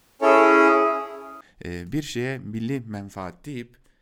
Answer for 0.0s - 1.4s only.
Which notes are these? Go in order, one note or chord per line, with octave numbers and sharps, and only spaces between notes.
C#4 E4 G#4 A4 C#5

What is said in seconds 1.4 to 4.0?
E, bir şeye milli menfaat deyip